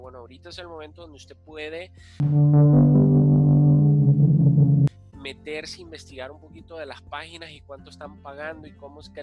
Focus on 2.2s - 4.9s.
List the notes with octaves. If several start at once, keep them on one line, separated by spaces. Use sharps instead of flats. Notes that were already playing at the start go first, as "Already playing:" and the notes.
Already playing: D3
D3
D3
B3
G3
D3
D3
D3
G#3
C#3
E3
C#3
C#3